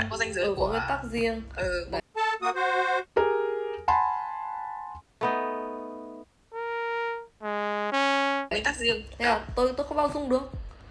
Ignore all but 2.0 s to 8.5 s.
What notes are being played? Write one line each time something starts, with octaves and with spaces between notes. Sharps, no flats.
A4 A5
A#3 F#4 D#6
F#4 C5
G4 G#4 A#4 G#5
F#5 G#5 A5 B5 C6
A3 B3 D#4
A#4
G#3
C#4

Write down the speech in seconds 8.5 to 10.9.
nguyên tắc riêng nên là tôi tôi không bao dung được